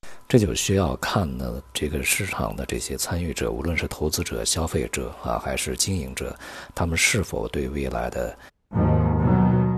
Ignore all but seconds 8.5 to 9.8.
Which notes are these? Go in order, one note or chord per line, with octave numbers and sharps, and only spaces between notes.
G#1 D#2 G#2 D#3 F3
B2 D#3 F#3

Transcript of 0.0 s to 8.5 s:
这就需要看呢，这个市场的这些参与者，无论是投资者、消费者啊，还是经营者，他们是否对未来的